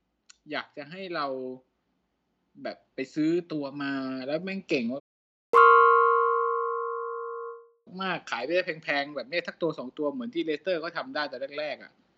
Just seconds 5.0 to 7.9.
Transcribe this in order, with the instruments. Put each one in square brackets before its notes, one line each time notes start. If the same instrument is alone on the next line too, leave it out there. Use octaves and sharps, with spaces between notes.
[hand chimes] A#4 C6 C#6 D#6 F6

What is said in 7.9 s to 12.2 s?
มากๆ ขายไปได้แพงๆ แบบเนี้ยทักตัวสองตัวเหมือนที่เลสเตอร์ก็ทำได้แต่แรกๆอะ